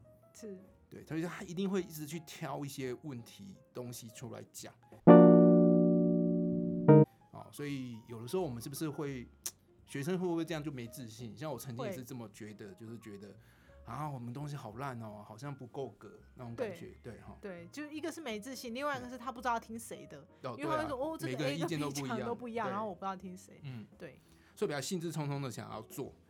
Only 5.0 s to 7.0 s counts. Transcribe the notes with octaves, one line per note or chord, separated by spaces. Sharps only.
F3 A#3 D4 F#4 D5
D3 G#3 D#4 A#4